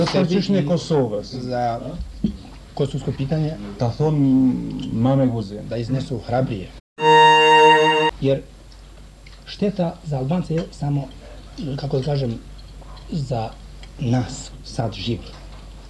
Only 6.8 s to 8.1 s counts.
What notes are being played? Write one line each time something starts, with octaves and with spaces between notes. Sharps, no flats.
D#3 A#5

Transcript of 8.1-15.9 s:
Jer šteta za Albance je samo, kako da kažem, za nas sad živi.